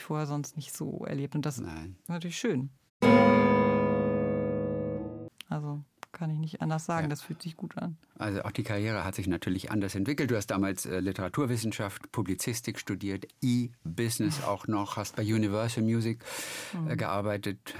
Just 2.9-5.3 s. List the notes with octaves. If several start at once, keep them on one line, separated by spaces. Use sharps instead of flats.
D#2 A2 G#3 A#3 B3